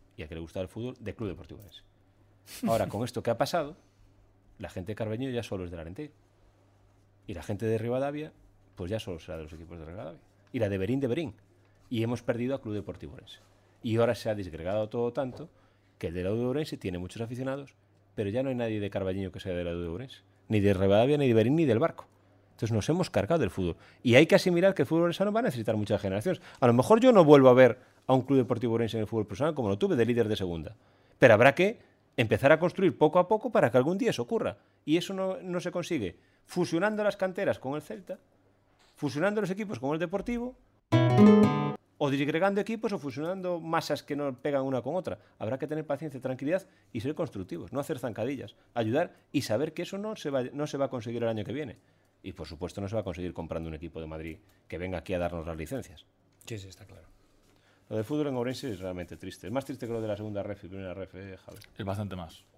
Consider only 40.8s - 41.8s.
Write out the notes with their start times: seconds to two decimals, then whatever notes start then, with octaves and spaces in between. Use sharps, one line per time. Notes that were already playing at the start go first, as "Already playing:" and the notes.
40.92 B2 E4
41.10 F#4
41.18 G#3 B3
41.26 A4
41.43 D3 B3